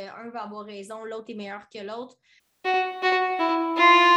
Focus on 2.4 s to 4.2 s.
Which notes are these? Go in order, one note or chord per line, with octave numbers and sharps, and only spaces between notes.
F#4
F#4
E4
F4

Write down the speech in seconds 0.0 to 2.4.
Un va avoir raison, l'autre est meilleur que l'autre.